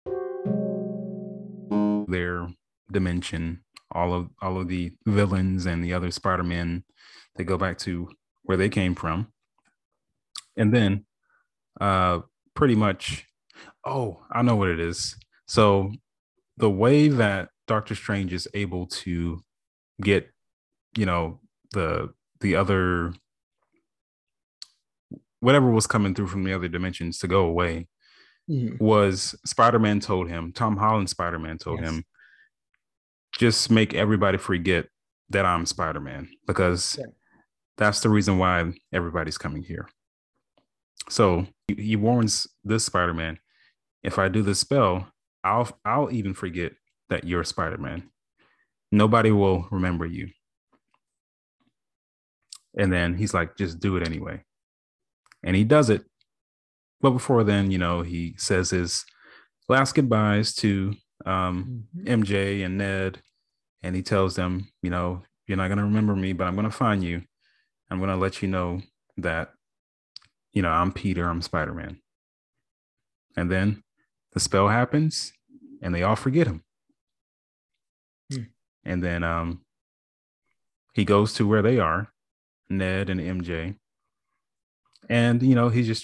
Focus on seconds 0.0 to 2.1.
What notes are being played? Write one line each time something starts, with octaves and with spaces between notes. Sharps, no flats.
F#4 G4 C5
C3 F#3 G#3
G#2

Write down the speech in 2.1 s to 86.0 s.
their dimension all of all of the villains and the other spider-man they go back to where they came from and then uh pretty much oh i know what it is so the way that doctor strange is able to get you know the the other whatever was coming through from the other dimensions to go away Mhm. was Spider-Man told him, Tom Holland Spider-Man told Yes. him, just make everybody forget that I'm Spider-Man because Yeah. that's the reason why everybody's coming here. So he, he warns this Spider-Man, if I do this spell, I'll I'll even forget that you're Spider-Man. Nobody will remember you. And then he's like, just do it anyway. And he does it. But before then, you know, he says his last goodbyes to um. MJ and Ned. And he tells them, you know, you're not going to remember me, but I'm going to find you. I'm going to let you know that, you know, I'm Peter, I'm Spider Man. And then the spell happens and they all forget him. And then um, he goes to where they are, Ned and MJ. And, you know, he's just